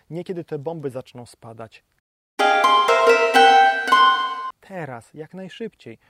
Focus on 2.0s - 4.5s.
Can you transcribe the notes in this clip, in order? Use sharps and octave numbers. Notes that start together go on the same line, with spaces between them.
G4 G#4 D#5 F5
C6
A#4 C5 E5 F5
A#4 E5
E5 F#5 G5
F#5 C6